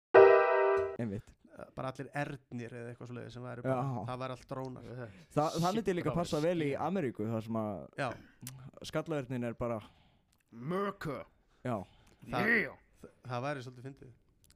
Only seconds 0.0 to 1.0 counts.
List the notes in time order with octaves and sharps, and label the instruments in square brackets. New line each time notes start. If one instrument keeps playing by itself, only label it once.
[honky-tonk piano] G4 A#4 B4 D#5 E5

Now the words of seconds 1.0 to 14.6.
Einmitt. Bara allir ernir eða eitthvað svoleiði sem væri bara, það væri allt drónar. Þa, Það myndi líka Shit, passa vel í. Ameríku þar sem að já, skallavernin er bara Mörka. Já, það, það væri svolítið fyndið.